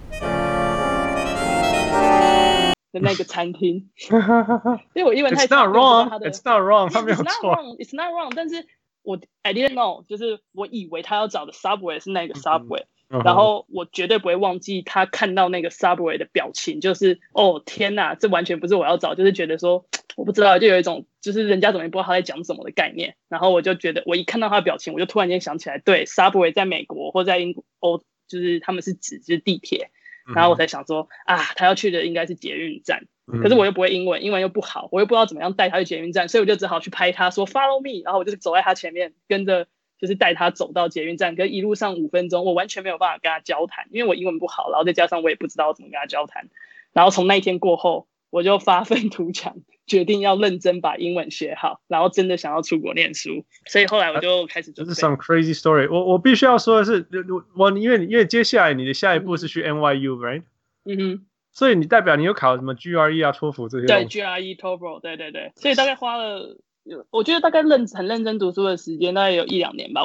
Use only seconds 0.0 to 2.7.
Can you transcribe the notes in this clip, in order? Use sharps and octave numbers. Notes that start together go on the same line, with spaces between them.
D#5
C#3 F3 A3 C#4 D5
C3 F3 G#3 C#4
D5
D#5
E5
F2 C3 D#3 F#3 A3 F5
E5
D#5
F#3 A3 D4 G4 A#4
A4
G#4
F#4
C3 F3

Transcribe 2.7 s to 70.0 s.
的那个餐厅，因为我英文太差，他的。It's not wrong，他没有错。It's not wrong, it's not wrong。但是 我 I didn't know，就是我以为他要找的 Subway 是那个 Subway，、嗯、然后我绝对不会忘记他看到那个 Subway 的表情，就是哦天哪，这完全不是我要找，就是觉得说 我不知道，就有一种就是人家怎么也不知道他在讲什么的概念。然后我就觉得，我一看到他的表情，我就突然间想起来，对 Subway 在美国或在英国，哦，就是他们是指就是地铁。然后我才想说啊，他要去的应该是捷运站，可是我又不会英文，英文又不好，我又不知道怎么样带他去捷运站，所以我就只好去拍他说 Follow me，然后我就走在他前面，跟着 就是带他走到捷运站，跟一路上五分钟，我完全没有办法跟他交谈，因为我英文不好，然后再加上我也不知道怎么跟他交谈，然后从那一天过后，我就发愤图强。决定要认真把英文学好，然后真的想要出国念书，所以后来我就开始。这是 some crazy story。我我必须要说的是，我因为因为接下来你的下一步是去 NYU，right？嗯哼。所以你代表你有考什么 GRE 啊、托福这些？对，GRE、TOEFL，对对对。所以大概花了，我觉得大概认很认真读书的时间大概有一两年吧。